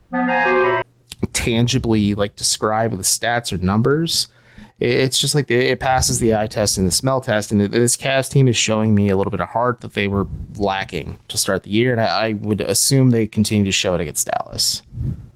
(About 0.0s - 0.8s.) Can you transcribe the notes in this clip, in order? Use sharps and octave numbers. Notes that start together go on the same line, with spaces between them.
F3 B3
C5 F5 G#5 A#5
F#4 G4 C5
A#2 C#5 E5 A#5 B5